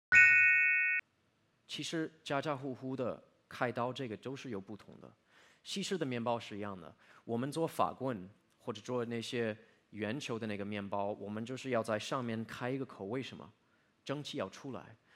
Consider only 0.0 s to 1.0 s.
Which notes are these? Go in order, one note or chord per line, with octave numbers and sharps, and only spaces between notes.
F#6 A#6 C#7 D#7 E7